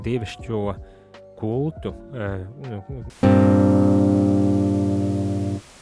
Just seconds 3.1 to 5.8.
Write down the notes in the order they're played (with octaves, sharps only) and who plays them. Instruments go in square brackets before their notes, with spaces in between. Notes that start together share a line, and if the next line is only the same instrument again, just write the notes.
[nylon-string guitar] G2 A#2 C4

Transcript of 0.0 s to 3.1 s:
dievišķo kultu, uh,